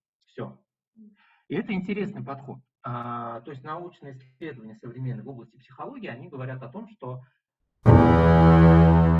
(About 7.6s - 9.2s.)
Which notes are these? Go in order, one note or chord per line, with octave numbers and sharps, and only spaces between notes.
E2 E3